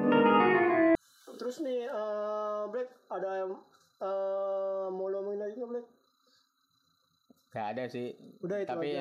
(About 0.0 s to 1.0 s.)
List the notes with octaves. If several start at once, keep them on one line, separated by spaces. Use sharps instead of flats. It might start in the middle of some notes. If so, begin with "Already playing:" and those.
Already playing: D#3 G#3 B3 D4
A#4
G#4
F#4
F4
E4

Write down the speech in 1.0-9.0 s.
Terus nih, eh Black ada yang eh mau lo omongin lagi nggak Black? Gak ada sih. Udah itu Tapi aja.